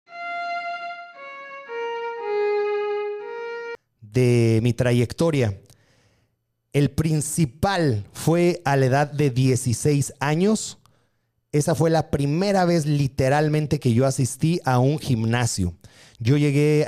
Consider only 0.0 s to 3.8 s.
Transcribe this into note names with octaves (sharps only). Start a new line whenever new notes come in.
F5
C#5
A#4
G#4
A#4